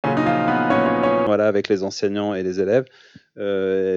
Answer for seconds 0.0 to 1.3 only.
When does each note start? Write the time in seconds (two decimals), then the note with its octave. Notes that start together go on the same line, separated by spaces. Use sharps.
0.04 A#2 C#3 F#3 C#4
0.17 D#4
0.26 F3 F4
0.48 B3 B4
0.70 A#2 F#3 C#4 C#5
0.86 C#4 C#5
1.03 C#4 C#5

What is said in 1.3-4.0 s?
voilà, avec les enseignants et les élèves. Euh,